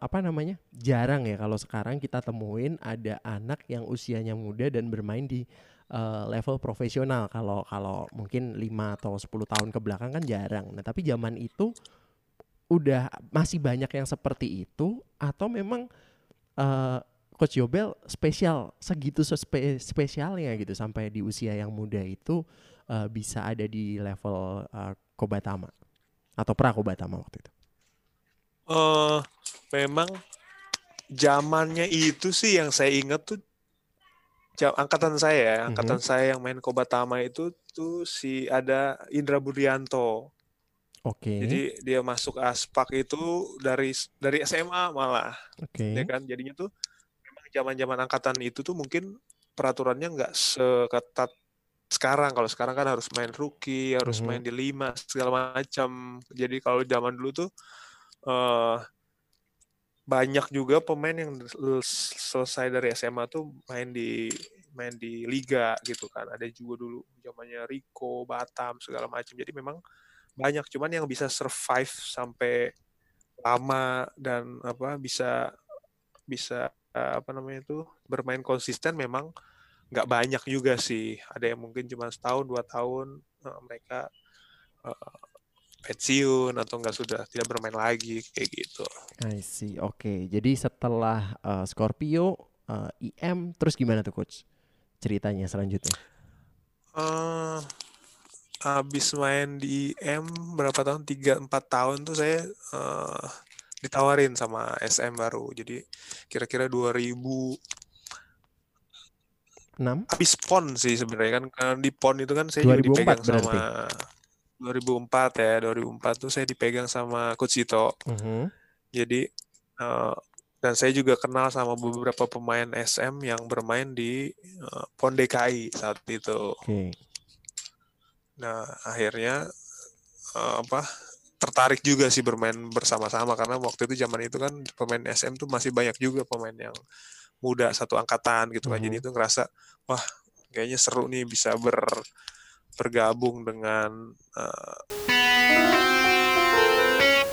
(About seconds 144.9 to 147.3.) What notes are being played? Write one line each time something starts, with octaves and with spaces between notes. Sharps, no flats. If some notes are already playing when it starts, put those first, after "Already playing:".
Already playing: G#4
B3
D#4
E4
F4
C4 F#4
F#4
F4
A#4
A4
B4
C#4 C#5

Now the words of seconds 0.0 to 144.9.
apa namanya? Jarang ya kalau sekarang kita temuin ada anak yang usianya muda dan bermain di eh, level profesional. Kalau kalau mungkin 5 atau 10 tahun ke belakang kan jarang. Nah, tapi zaman itu udah masih banyak yang seperti itu atau memang eh, Coach Yobel spesial segitu sespe- spesialnya gitu sampai di usia yang muda itu eh, bisa ada di level eh, Kobatama atau pra Kobatama waktu itu. eh memang zamannya itu sih yang saya ingat tuh jam angkatan saya ya, angkatan saya yang main Kobatama itu tuh si ada Indra Buryanto. Oke. Jadi dia masuk Aspak itu dari dari SMA malah, Oke. ya kan? Jadinya tuh memang zaman-zaman angkatan itu tuh mungkin peraturannya nggak seketat sekarang. Kalau sekarang kan harus main rookie, harus Mhm. main di lima segala macam. Jadi kalau zaman dulu tuh eh banyak juga pemain yang selesai dari SMA tuh main di main di liga gitu kan. Ada juga dulu zamannya Rico, Batam segala macam. Jadi memang banyak cuman yang bisa survive sampai lama dan apa bisa bisa apa namanya itu bermain konsisten memang nggak banyak juga sih. Ada yang mungkin cuma setahun dua tahun eh, mereka eh, pensiun atau enggak sudah tidak bermain lagi kayak gitu. I see. Oke. Jadi setelah eh, Scorpio, eh, IM, terus gimana tuh coach? Ceritanya selanjutnya. eh habis main di M berapa tahun? Tiga empat tahun tuh saya eh, ditawarin sama SM baru. Jadi kira-kira 2000 6? habis PON sih sebenarnya kan karena di PON itu kan saya juga 2004 dipegang berarti? sama 2004 ya 2004 tuh saya dipegang sama Coach Sito Mhm. jadi eh, dan saya juga kenal sama beberapa pemain SM yang bermain di eh, PON DKI saat itu Oke. Nah akhirnya eh, apa tertarik juga sih bermain bersama-sama karena waktu itu zaman itu kan pemain SM tuh masih banyak juga pemain yang muda satu angkatan gitu kan Mhm. jadi itu ngerasa wah kayaknya seru nih bisa ber bergabung dengan eh,